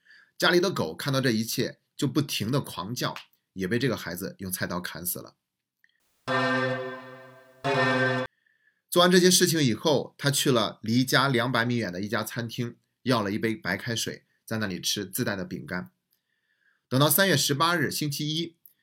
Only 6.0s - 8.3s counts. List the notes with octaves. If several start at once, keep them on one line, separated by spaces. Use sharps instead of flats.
B2
C3
B2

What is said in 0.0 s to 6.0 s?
家里的狗看到这一切，就不停的狂叫，也被这个孩子用菜刀砍死了。